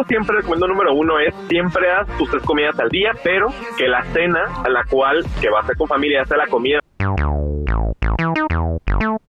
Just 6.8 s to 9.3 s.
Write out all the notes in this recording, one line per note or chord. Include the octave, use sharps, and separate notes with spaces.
G2
D2
A1
A1
E3
D#4
E2
G1
A3